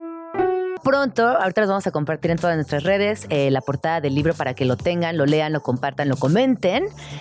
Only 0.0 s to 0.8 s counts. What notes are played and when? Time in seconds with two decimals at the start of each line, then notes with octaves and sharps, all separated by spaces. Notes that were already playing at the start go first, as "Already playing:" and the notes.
Already playing: E4
0.34 G4
0.38 F#4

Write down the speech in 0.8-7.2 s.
pronto. Ahorita los vamos a compartir en todas nuestras redes eh, la portada del libro para que lo tengan, lo lean, lo compartan, lo comenten.